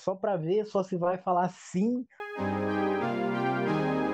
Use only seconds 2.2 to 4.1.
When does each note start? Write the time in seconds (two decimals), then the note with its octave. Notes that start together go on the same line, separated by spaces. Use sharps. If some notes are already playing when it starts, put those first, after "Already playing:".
Already playing: G#4 G#5
2.35 G2 G3 C4 D#4
2.68 G4 G5
3.00 C3 G3 A#3 F4 F5
3.33 G4 G5
3.66 D#2 D#3 G3 C4 D#4 G#4 G#5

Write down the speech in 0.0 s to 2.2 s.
só pra ver, só se vai falar sim,